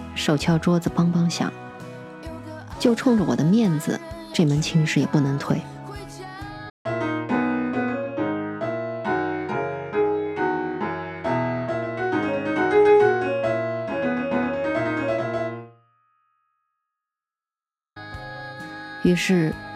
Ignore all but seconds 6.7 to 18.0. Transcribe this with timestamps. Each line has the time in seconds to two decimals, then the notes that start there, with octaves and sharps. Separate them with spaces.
6.85 A#2 E4
7.01 D#4
7.29 F#2 D#3 B3
7.73 A#2 B3
7.88 C#4
8.03 C#4
8.17 G#2 D#3 D#4
8.61 A#2 E4
9.05 F#2 D#3 F#4
9.49 F#2 C#3 E3 A#4
9.92 F#2 D#3 G#4
10.36 E2 D#3 F#4
10.80 F#2 E3
11.24 E2 B2 E4
11.68 A#2 E4
11.82 E4
11.97 F#4
12.12 G#2 D#3 D#4
12.23 C#4
12.33 C#4
12.45 D#4
12.56 F#2 D#3 F#4
12.71 G#4
12.85 G#4
13.00 A#2 F#4
13.21 C#4
13.43 A#2 E4
13.87 F#2 E3 C#4
14.02 B3
14.17 C#4
14.31 F#2 E3 B3
14.42 C#4
14.53 C#4
14.64 D#4
14.75 A#2 E4
14.85 D#4
14.97 C#4
15.08 E4
15.18 A#2 E4
15.34 E4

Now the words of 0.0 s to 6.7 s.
手敲桌子梆梆响，就冲着我的面子。这门亲事也不能退，